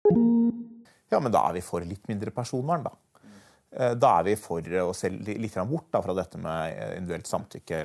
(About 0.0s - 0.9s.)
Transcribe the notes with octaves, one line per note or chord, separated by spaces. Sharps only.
G#4
F3
A#3